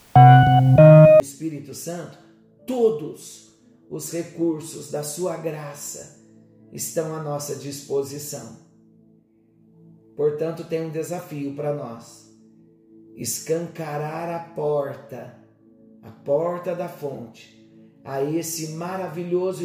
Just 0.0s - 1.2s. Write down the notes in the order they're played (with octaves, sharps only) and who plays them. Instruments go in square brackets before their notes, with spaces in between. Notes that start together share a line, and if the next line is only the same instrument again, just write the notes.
[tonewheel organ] C3 F#5
C3
D#3 D#5